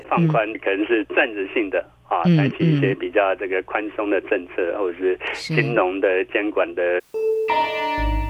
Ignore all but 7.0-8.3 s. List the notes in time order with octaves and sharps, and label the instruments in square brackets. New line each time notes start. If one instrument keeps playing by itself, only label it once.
[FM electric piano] A4
[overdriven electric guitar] D4 [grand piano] D#5 A#5
[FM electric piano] G#1